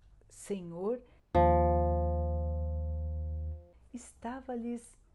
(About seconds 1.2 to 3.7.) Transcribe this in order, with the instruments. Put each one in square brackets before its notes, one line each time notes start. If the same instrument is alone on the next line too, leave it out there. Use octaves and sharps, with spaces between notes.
[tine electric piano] D#2 [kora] F3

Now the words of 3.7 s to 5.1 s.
estava lhes